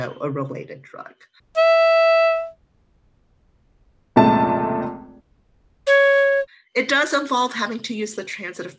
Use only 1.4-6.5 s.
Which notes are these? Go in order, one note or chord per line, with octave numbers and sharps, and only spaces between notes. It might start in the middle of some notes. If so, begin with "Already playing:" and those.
E5
F1 C#2 A#2 G#3 A3 A5
C#5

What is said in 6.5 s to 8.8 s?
It does involve having to use the transitive